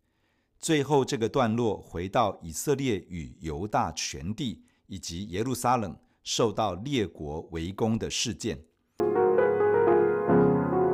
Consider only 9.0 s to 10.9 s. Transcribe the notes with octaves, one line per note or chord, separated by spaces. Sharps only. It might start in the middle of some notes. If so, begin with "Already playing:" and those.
Already playing: G#2 B3 F4 F#4 G#4
F#4 A#4
G#4 B4
G#4
A#4
F4 G#4
F2 C#3 G#3 B3
F#4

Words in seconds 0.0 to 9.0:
最后这个段落回到以色列与犹大全地以及耶路撒冷受到列国围攻的事件。